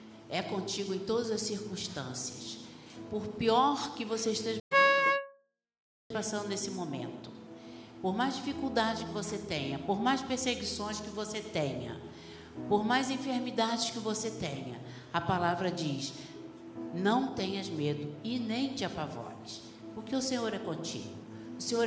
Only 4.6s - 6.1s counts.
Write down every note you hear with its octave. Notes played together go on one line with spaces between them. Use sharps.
C#5